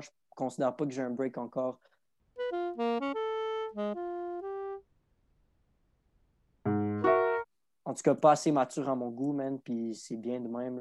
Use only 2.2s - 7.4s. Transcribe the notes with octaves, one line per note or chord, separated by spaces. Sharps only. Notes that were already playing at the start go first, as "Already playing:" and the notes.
B4
F4
A#3
C#4
A4
G#3
F4
G4
G#2
F#4 A#4 E5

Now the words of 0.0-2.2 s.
Je considère pas que j'ai un break encore,